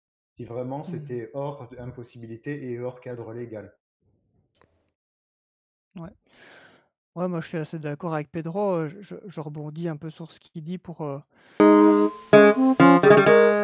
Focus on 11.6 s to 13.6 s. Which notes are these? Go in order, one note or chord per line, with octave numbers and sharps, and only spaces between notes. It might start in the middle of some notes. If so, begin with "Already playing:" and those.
Already playing: G#3 D#4
G#3 C#4
C4
F3 C#4
G3 G#4
G#3
G3
G#3 A#4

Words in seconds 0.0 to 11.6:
Si vraiment mmh. c'était hors impossibilité et hors cadre légal. Ouais. Ouais, moi je suis assez d'accord avec Pedro. Je, rebondis un peu sur ce qu'il dit pour, euh,